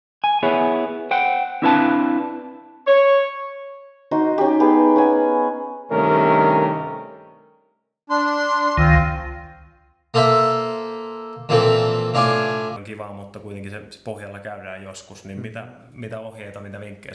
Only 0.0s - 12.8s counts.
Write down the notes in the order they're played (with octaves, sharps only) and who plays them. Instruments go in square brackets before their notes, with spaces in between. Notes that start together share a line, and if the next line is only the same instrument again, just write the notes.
[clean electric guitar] G#5
B3 E4 G#4 C#5
C5 F#5 G5
C4 D4 E4 B4 F5 A5
[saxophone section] C#5
[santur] D#4 F#4 C5
C#4 G4
B3 G4 G#4
C#4 F#5 G#5
[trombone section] G2 C3 D#3 A3 C#4 A#4
[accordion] D4 [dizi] C6
[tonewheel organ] C#2 D#3 [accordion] C4 F4
[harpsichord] A#3 F4 A4 C5 E5
A#2 E3 F3 C4 A4
A2 D4 F4 G#5 D6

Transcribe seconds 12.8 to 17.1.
on kivaa, mutta kuitenkin se, se pohjalla käydään joskus, niin mm. mitä, mitä ohjeita, mitä vinkkejä